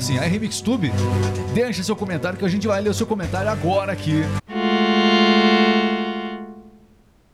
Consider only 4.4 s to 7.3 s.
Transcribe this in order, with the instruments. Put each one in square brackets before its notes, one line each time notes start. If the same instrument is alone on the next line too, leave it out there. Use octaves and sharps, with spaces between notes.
[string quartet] G#3 A3 F4 F#4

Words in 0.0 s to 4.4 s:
assim, a RMixTube, deixa seu comentário que a gente vai ler o seu comentário agora aqui